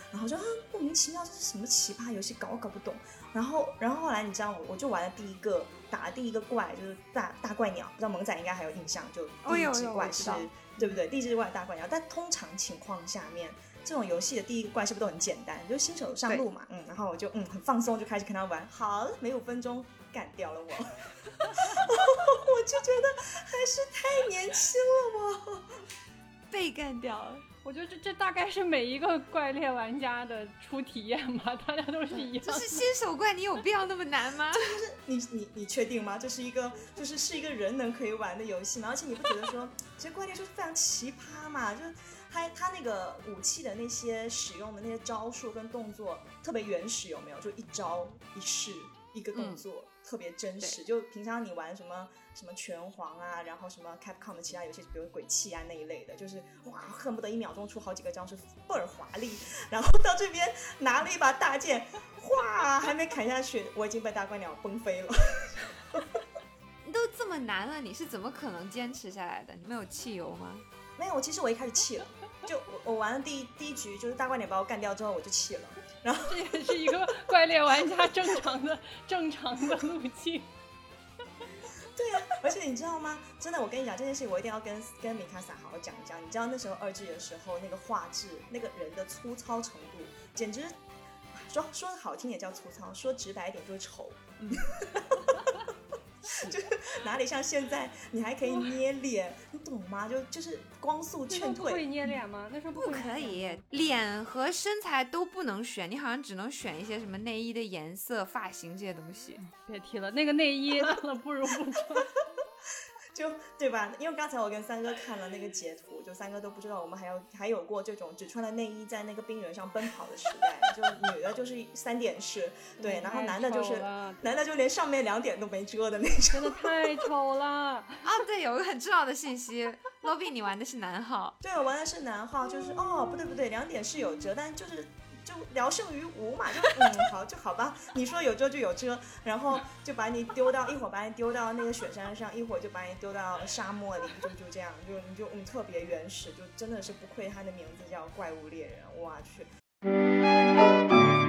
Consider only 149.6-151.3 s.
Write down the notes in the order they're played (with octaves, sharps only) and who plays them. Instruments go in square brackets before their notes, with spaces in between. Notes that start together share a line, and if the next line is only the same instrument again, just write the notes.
[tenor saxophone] G3 [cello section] B3 D4
[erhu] G#5
[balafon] G#4 D#5 A5 [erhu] B4
[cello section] A2 D3 [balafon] A3 B3 F#4 [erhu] D6